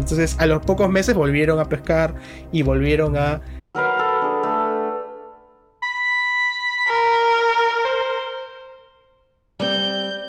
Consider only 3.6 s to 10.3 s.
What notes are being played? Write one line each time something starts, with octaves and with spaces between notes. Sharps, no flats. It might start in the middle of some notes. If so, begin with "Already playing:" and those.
F#3 A#4 B4 F5
A4
D4 G#4
A3
B5
A#4
C5
G3 C4 G6